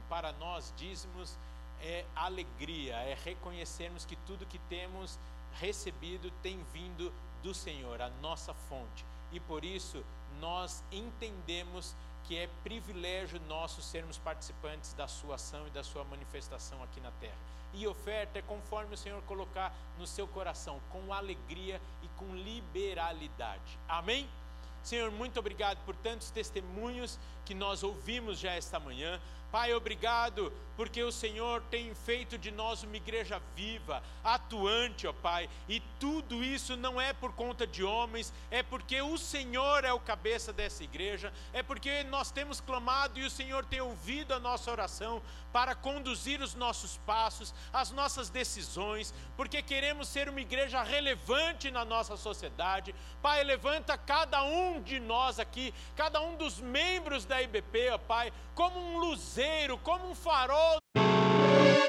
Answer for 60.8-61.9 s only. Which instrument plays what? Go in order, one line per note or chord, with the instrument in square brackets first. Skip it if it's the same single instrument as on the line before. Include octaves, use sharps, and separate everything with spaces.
[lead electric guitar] C3 F#3 [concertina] A3 [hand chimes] G#4
[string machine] D4 C#5 [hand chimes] G#4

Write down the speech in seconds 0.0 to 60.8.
Para nós, dízimos é alegria, é reconhecermos que tudo que temos recebido tem vindo do Senhor, a nossa fonte. E por isso nós entendemos que é privilégio nosso sermos participantes da sua ação e da sua manifestação aqui na terra. E oferta é conforme o Senhor colocar no seu coração, com alegria e com liberalidade. Amém? Senhor, muito obrigado por tantos testemunhos que nós ouvimos já esta manhã. Pai, obrigado porque o Senhor tem feito de nós uma igreja viva, atuante, ó Pai, e tudo isso não é por conta de homens, é porque o Senhor é o cabeça dessa igreja, é porque nós temos clamado e o Senhor tem ouvido a nossa oração para conduzir os nossos passos, as nossas decisões, porque queremos ser uma igreja relevante na nossa sociedade. Pai, levanta cada um de nós aqui, cada um dos membros da IBP, ó Pai, como um luzeiro, como um farol